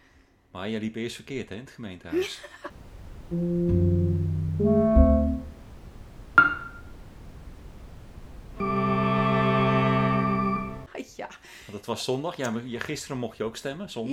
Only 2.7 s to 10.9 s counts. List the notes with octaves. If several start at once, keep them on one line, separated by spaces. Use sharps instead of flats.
F3
F#2 D#3
G#3 A3
D2 C4
F6
C3 G3 A3 D6